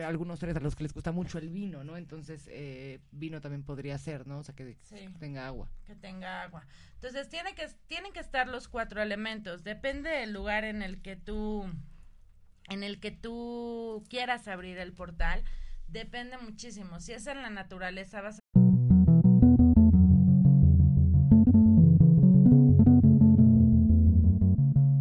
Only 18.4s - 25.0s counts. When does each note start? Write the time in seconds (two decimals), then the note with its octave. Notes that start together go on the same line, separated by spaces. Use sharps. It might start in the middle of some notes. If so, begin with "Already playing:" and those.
18.55 B2 F#3
18.73 B2
18.90 E2 F#3
19.07 B2 E3
19.24 B2 F#3
19.42 E2 B3
19.59 E2 B3
19.76 E2 A3
19.93 F#2 F#3
20.11 C#3
20.28 C#3
20.45 C#3
20.62 E2
20.79 C#3
20.96 E2
21.14 C#3
21.31 F#2 A3
21.47 F#2 B3
21.54 A3
21.65 F#2
21.77 E3
21.83 C#3
22.00 C#3 E3
22.17 C#3
22.23 F#3
22.34 C#3
22.46 B3
22.52 C#3
22.69 F#2
22.79 A3
22.86 C#3 B3
23.03 C#3 A3
23.20 F#2 A3
23.37 B2 A3
23.55 E2
23.72 E2
23.89 E2
24.06 F#2
24.24 F#2
24.41 F#2
24.58 C#3
24.76 C#3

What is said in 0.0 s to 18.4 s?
a algunos tres a los que les gusta mucho el vino, ¿no? Entonces, eh, vino también podría ser, ¿no? O sea, que Sí. tenga agua. que tenga agua. Entonces tiene que tienen que estar los cuatro elementos. Depende del lugar en el que tú en el que tú quieras abrir el portal. Depende muchísimo. Si es en la naturaleza, vas